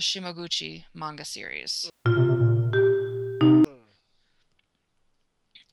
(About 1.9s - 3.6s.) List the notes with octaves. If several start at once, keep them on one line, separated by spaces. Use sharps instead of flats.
A#2 F4
C3
C3
A#2
G4
C3 D#4